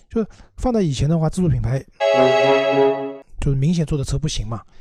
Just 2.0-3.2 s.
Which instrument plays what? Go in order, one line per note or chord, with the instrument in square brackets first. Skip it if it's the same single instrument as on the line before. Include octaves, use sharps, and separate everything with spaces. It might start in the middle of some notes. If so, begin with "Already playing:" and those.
Already playing: [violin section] G#4 C#5 E5
[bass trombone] C3
C#3
C#3